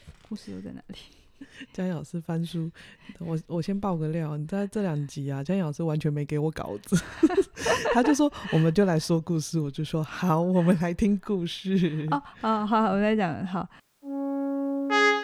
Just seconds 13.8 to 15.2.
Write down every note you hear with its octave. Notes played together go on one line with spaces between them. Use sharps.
C#4
G#4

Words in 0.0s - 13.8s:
故事又在哪里？嘉颖老师翻书，我我先爆个料，你在这两集啊，嘉颖老师完全没给我稿子，他就说我们就来说故事，我就说好，我们来听故事。哦哦，好，我来讲好。